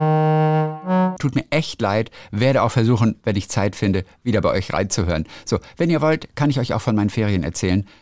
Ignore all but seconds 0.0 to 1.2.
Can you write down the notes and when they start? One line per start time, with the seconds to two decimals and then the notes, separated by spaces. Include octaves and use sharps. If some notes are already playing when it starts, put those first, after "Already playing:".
Already playing: D#3
0.84 F#3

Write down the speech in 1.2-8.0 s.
Tut mir echt leid, werde auch versuchen, wenn ich Zeit finde, wieder bei euch reinzuhören. So, wenn ihr wollt, kann ich euch auch von meinen Ferien erzählen.